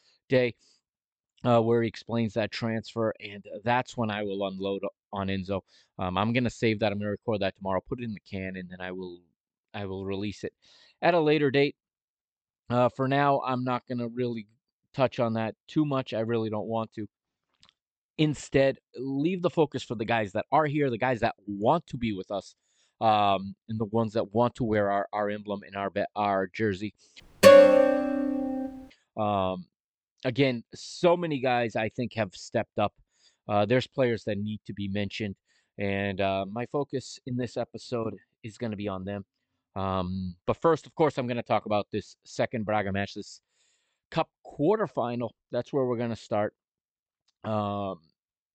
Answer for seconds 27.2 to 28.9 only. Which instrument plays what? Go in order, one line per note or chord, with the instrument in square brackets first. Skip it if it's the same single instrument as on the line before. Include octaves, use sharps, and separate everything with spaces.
[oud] C4 D4 C#5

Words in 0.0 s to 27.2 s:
day, uh, where he explains that transfer, and that's when I will unload on Enzo. Um, I'm gonna save that. I'm gonna record that tomorrow, put it in the can, and then I will I will release it at a later date. Uh, for now, I'm not gonna really touch on that too much. I really don't want to. Instead, leave the focus for the guys that are here, the guys that want to be with us, um, and the ones that want to wear our, our emblem and our our jersey.